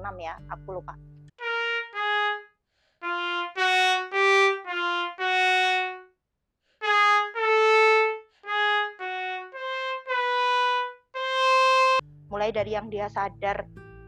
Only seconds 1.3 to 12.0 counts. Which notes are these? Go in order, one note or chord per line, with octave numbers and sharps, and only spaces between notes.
A#4
G#4
F4
F#4
G4
F4
F#4
G#4
A4
G#4
F#4
C5
B4
C5